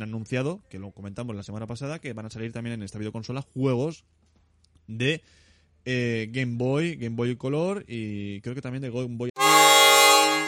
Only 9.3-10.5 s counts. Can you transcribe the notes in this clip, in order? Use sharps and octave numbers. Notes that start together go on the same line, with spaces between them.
D#3 G#4 C#5